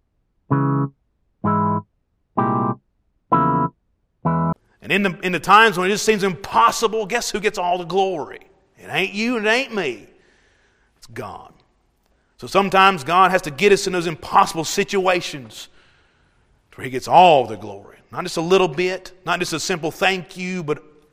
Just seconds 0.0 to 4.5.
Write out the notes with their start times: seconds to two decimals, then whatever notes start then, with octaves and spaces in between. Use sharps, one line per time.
0.51 C#2 C#3 E3
1.44 G#2 E3 G#3 E4
2.37 C2 A#2 G#3 E4 G4
3.32 E2 C#3 F3 A#3 E4
4.25 E2 E3 G#3 E4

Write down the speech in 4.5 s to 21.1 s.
And in the, in the times when it just seems impossible, guess who gets all the glory? It ain't you and it ain't me. It's God. So sometimes God has to get us in those impossible situations where He gets all the glory. Not just a little bit, not just a simple thank you, but